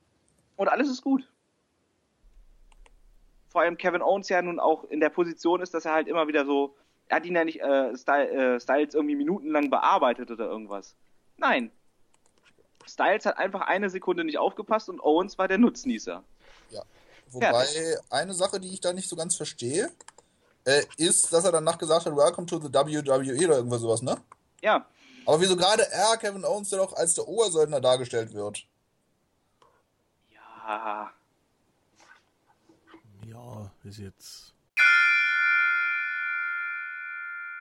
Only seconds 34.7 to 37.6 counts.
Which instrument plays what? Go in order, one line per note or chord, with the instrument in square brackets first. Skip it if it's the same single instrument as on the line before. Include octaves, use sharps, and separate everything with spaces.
[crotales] F6 F#6 A6 C7 D7 D#7